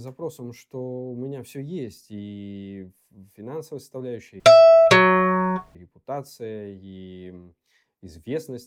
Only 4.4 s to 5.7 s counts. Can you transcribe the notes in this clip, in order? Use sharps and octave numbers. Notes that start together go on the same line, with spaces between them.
E5
F#3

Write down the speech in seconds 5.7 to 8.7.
и репутация, и известность